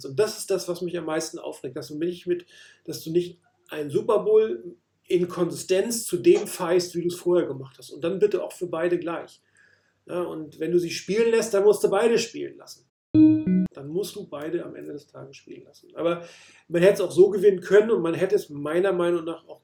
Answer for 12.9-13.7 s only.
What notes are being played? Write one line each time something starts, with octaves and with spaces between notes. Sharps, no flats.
A#2 D#4
F#3